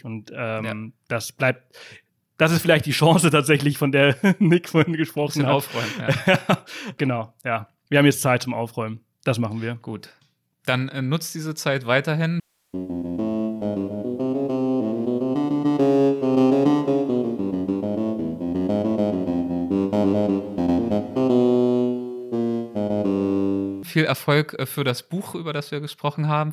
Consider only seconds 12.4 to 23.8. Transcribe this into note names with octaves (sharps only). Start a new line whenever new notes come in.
F#2
F2
F2
A2
G#2
G2
G#2
B2
C3
C#3
C3
A2
A#2
B2
C3
D3
D3
D3
C#3
C3
C3
C#3
D3
C#3
B2
A#2
G2
F#2
G2
G#2
A2
E2
F2
F#2
G#2
A2
G#2
F#2
F2
F2
G2
G#2
G2
G#2
G2
F2
F2
A#2
G#2
C3
B2
A#2
G#2
G#2
G2